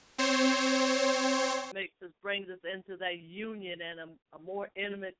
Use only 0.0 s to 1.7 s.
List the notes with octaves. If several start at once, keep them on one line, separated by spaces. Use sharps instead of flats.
C4 C5 C#5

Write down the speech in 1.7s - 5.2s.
makes us brings us into that union and a, a more intimate